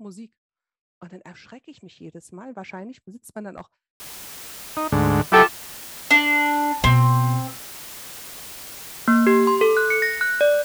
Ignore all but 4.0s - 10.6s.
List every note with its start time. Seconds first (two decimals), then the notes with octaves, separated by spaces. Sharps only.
4.77 D#4
4.92 D2 G#2 D3
5.32 F#3 E4 F4 G4 A4
6.11 D4
6.84 B2 B3 C4
9.08 A#3
9.27 G4
9.47 C6
9.61 A4
9.77 F#6
9.90 C#7
10.02 A#6
10.21 F#6
10.41 D5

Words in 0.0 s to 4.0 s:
Musik. Und dann erschrecke ich mich jedes Mal. Wahrscheinlich sitzt man dann auch,